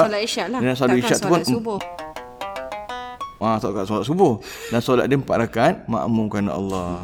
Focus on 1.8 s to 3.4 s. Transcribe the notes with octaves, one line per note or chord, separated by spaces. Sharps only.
F3
D#3
B2
G3
C3
G#3
B3
C#6